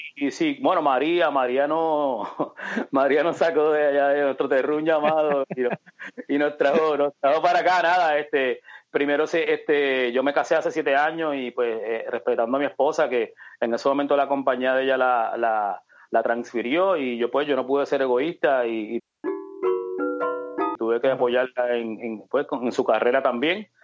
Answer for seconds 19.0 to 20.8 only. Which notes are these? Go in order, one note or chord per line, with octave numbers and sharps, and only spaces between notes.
D#4 F4 G4
F#4 A#4 B5 C#6
D4 B4
B4 D#5 E5 B5 C6
D#4 E4 G4 F5 A5 D#6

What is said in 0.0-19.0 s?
Y, sí, bueno, María, María no, María nos sacó de allá de nuestro terrún llamado y, nos, trajo, nos trajo para acá, nada, este, primero este, yo me casé hace siete años y pues eh, respetando a mi esposa, que en ese momento la compañía de ella la, la, la transfirió y yo pues yo no pude ser egoísta y,